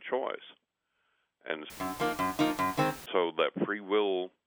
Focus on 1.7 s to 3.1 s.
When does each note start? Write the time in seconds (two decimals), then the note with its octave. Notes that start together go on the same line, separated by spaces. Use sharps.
1.80 F#2
2.00 F3 A#3 D#4
2.19 F#2
2.39 F3 A#3 D#4
2.59 F#2
2.77 D#3 G#3 C4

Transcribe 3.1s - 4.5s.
so that free will